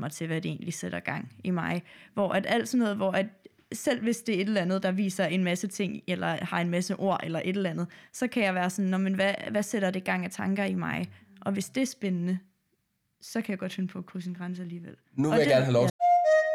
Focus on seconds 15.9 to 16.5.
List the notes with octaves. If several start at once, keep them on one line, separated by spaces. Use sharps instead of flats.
F5
D#5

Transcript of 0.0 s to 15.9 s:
mig til, hvad det egentlig sætter gang i mig. Hvor at alt sådan noget, hvor at selv hvis det er et eller andet, der viser en masse ting, eller har en masse ord, eller et eller andet, så kan jeg være sådan, men hvad, hvad sætter det gang af tanker i mig? Og hvis det er spændende, så kan jeg godt finde på at krydse en grænse alligevel. Nu Og vil jeg det- gerne have lov ja.